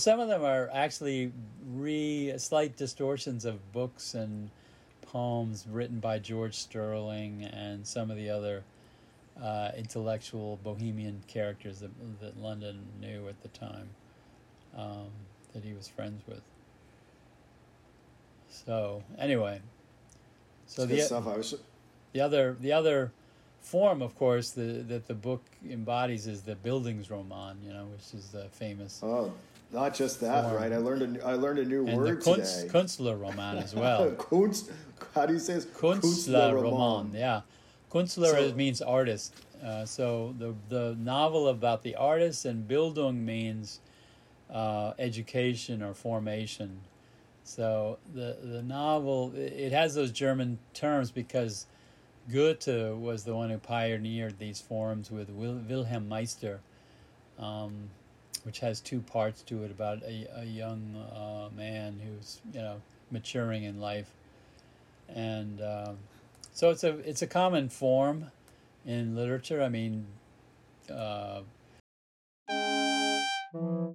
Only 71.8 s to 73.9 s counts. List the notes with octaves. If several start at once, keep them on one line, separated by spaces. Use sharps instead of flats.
G#3 C#4 G5
E3 F3